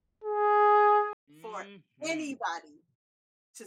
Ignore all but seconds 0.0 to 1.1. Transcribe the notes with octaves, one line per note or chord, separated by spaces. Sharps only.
G#4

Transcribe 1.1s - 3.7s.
for Mhm. anybody to